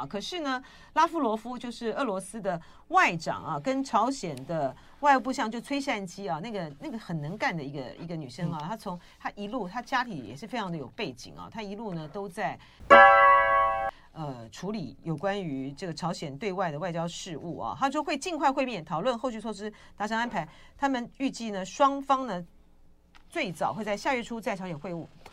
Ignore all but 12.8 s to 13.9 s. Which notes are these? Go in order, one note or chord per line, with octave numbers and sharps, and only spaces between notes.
C#5 E5 G5 B5